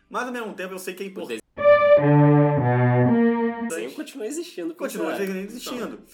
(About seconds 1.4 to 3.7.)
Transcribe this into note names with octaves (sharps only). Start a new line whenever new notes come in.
D5
D3
B2
A#3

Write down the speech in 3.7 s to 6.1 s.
desenho continua existindo. Continua continua. existindo.